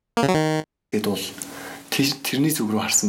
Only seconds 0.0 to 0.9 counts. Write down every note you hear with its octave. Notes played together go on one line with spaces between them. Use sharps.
A#3
C#3
F#3
D#3